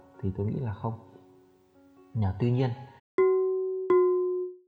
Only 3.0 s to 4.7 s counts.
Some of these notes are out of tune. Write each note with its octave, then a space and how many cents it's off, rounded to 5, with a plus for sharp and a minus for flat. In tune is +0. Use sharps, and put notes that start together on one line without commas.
F#4 +30
F#4 -30